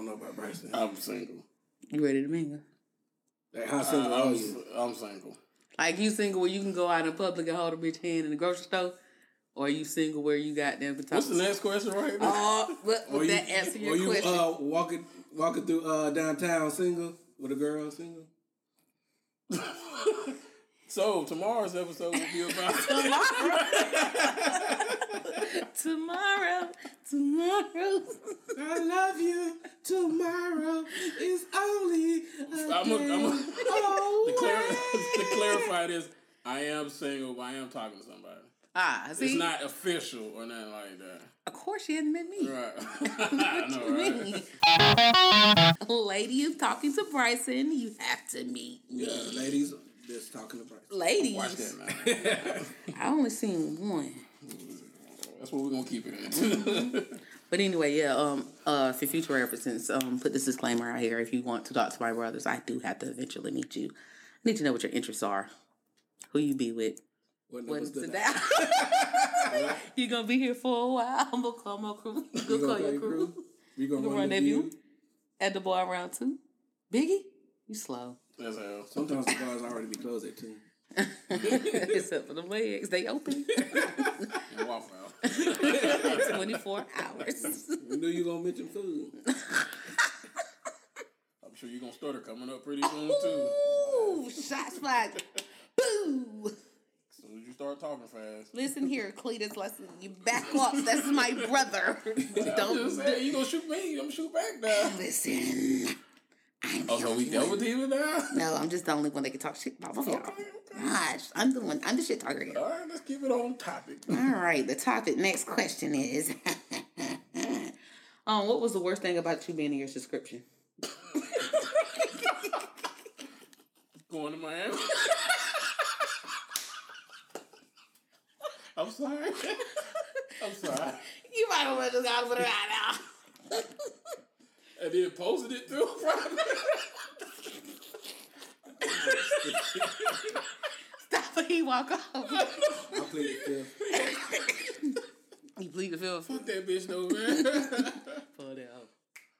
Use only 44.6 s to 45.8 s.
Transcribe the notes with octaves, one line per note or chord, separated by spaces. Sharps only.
E4 G#5
C#2 G#4
A#3
F#4
G#3
E3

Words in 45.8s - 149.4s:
A lady is talking to Bryson. You have to meet me. Yeah, ladies, just talking to Bryson. Ladies, Watch that now. I only seen one. That's what we're gonna keep it at. But anyway, yeah. Um, uh, for future references, um, put this disclaimer out here. If you want to talk to my brothers, I do have to eventually meet you. I need to know what your interests are, who you be with. What What numbers sit did down. you gonna be here for a while. I'm gonna call my crew. You You gonna gonna call call your your crew. crew? We gonna You run run the that view. view? At the bar round two. Biggie, you slow. That's how. Sometimes the bars already be closed at two. Except for the legs, they open And Waffle House. 24 hours. We knew you gonna mention food. I'm sure you're gonna start it coming up pretty soon too. Ooh, shots fired. Boo! As soon as you start talking fast. Listen here, Cletus. Listen, you back up. That's my brother. Don't saying, you gonna shoot me, I'm gonna shoot back now. listen. Oh, so we double teaming now? No, I'm just the only one that can talk shit about both y'all. Okay, okay. Gosh, I'm the one. I'm the shit talker here. All right, let's keep it on topic. All right, the topic. Next question is, um, what was the worst thing about you being in your subscription? Going to Miami. I'm sorry. I'm sorry. You might as well just got to put it out now. And then posted it too. Stop when he walk off. I played the fifth. You plead the fifth. Fuck that bitch though, man. Pull it out.